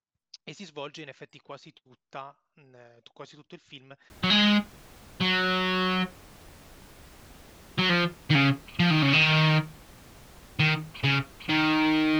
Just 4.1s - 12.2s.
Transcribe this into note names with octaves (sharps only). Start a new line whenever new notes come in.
F#3
G#3
F#3
F#3
F3
D#3
C#3
F3
D#3
C#3
D#3
D#3
C#3
D#3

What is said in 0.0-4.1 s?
e si svolge in effetti quasi tutta, quasi tutto il film